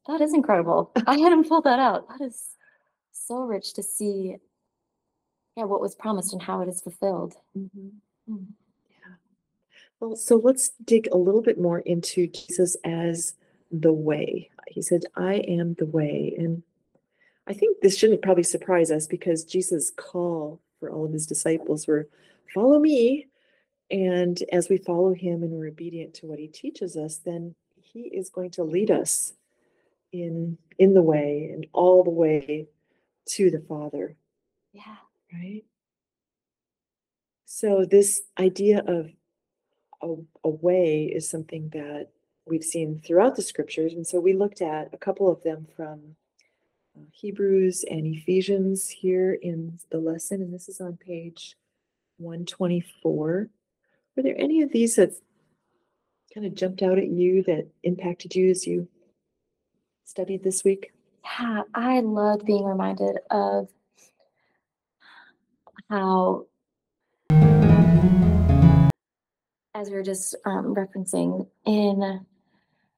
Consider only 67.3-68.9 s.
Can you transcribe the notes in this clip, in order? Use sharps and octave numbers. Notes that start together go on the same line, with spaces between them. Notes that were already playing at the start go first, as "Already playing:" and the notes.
Already playing: D#3
G#2 A#3
G#3
E3
E3
E3
F#3
E2 G#3
C#3
E3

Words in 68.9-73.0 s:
as we were just um, referencing in